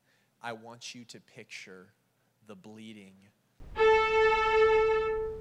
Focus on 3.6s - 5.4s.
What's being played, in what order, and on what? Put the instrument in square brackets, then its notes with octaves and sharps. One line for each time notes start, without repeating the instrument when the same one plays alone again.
[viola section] A4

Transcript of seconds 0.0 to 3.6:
I want you to picture the bleeding,